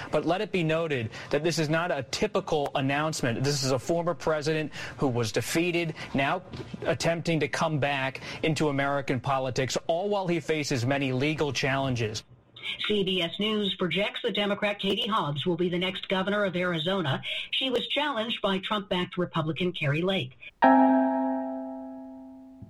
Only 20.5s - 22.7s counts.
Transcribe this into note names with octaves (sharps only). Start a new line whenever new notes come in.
C4 E5 G5 G#5 A#5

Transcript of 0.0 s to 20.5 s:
But let it be noted that this is not a typical announcement. This is a former president who was defeated, now attempting to come back into American politics, all while he faces many legal challenges. CBS News projects that Democrat Katie Hobbs will be the next governor of Arizona. She was challenged by Trump-backed Republican Kari Lake.